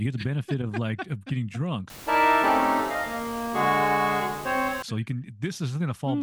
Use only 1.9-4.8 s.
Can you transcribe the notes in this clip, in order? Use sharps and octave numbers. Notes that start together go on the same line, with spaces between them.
D#4 E4 A#4 D5 E5 A5
A3 C4 C#4 D#4 G4 A4
D#5 F5
A#3
D3 G#3 F#4 G#4 C#6
C4 C5 C#5